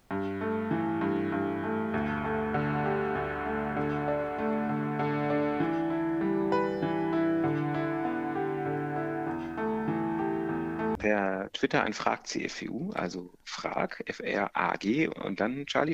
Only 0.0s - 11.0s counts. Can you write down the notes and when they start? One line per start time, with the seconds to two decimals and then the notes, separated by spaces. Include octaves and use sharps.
0.11 G2
0.41 A3
0.71 E3
1.01 G2
1.32 G2
1.63 A3
1.94 D2
2.24 A3
2.54 D3
2.85 G4
3.15 D2
3.46 A3
3.76 D3
4.08 D4
4.38 A3
4.69 D3
4.99 D3
5.30 D4
5.60 E3
5.90 E4
6.21 G3
6.52 B4
6.82 E3
7.13 E4
7.44 D3
7.74 E4
8.05 B3
8.35 G4
8.66 D3
8.96 E4
9.27 E2
9.57 A3
9.88 E3
10.19 G4
10.49 E2
10.79 A3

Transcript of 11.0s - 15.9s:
per Twitter ein Frag CFU, also Frag F R A G und dann Charlie